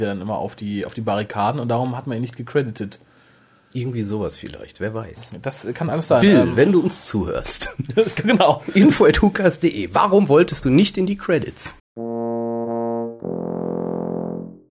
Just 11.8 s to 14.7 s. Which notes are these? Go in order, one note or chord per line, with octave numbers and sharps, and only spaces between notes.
A#2
A#2
F1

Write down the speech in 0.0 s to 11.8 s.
ja dann immer auf die, auf die Barrikaden und darum hat man ihn nicht gecredited. Irgendwie sowas vielleicht, wer weiß. Das kann alles sein. Bill, ähm, wenn du uns zuhörst. genau. Info.hukas.de. Warum wolltest du nicht in die Credits?